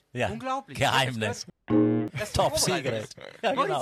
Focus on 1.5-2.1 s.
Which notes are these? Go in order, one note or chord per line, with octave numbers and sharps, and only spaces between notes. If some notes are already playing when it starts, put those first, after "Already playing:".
A#2 D#4 G#4 C5